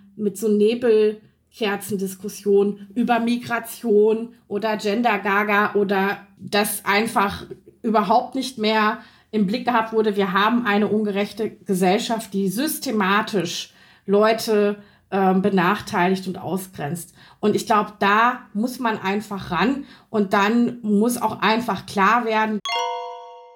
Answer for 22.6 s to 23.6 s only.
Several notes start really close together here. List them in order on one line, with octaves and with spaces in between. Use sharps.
C#6 F5 A#5 B4 B5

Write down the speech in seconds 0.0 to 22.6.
mit so Nebelkerzendiskussionen über Migration oder Gender Gaga oder das einfach überhaupt nicht mehr im Blick gehabt wurde. Wir haben eine ungerechte Gesellschaft, die systematisch Leute ähm, benachteiligt und ausgrenzt. Und ich glaube, da muss man einfach ran und dann muss auch einfach klar werden,